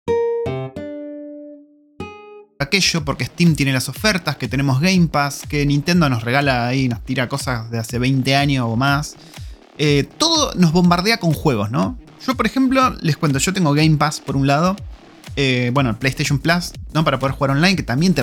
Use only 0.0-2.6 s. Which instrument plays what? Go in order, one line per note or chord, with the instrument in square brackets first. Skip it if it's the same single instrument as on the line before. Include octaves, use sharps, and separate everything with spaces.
[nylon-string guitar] A#4
C3
D4
G#4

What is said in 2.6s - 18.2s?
aquello, porque Steam tiene las ofertas, que tenemos Game Pass, que Nintendo nos regala ahí, nos tira cosas de hace 20 años o más. Eh, todo nos bombardea con juegos, ¿no? Yo, por ejemplo, les cuento, yo tengo Game Pass por un lado, eh, bueno, PlayStation Plus, ¿no? Para poder jugar online, que también te